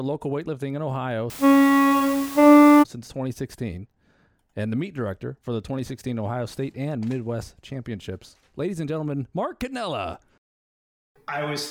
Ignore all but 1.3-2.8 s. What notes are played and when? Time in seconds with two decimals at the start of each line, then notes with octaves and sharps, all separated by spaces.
1.41 C#4
2.37 D4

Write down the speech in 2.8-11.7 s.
since 2016 and the meet director for the 2016 Ohio State and Midwest Championships. Ladies and gentlemen, Mark Cannella. I was